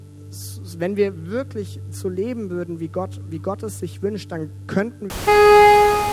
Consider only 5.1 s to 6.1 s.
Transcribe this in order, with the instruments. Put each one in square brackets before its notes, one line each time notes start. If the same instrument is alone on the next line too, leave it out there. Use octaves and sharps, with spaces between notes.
[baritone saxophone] G#4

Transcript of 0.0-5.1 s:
wenn wir wirklich so leben würden, wie Gott, wie Gott es sich wünscht, dann könnten